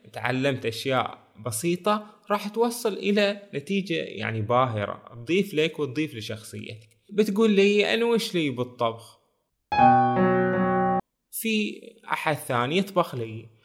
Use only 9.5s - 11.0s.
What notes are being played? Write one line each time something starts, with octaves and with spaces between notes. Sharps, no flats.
G#5
B2 G5
F#3
F#3